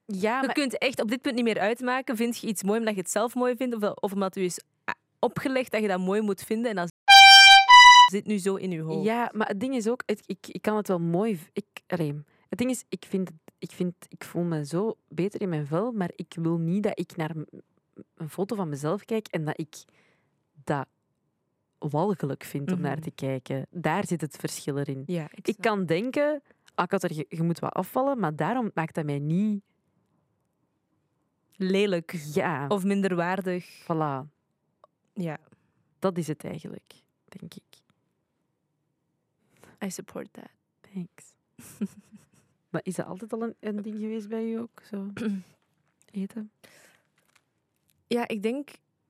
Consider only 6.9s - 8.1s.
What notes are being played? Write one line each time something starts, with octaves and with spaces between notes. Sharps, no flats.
G5
B5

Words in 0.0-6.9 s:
Ja, Je kunt echt op dit punt niet meer uitmaken. Vind je iets mooi omdat je het zelf mooi vindt? Of, of omdat u is ah, opgelegd dat je dat mooi moet vinden en dat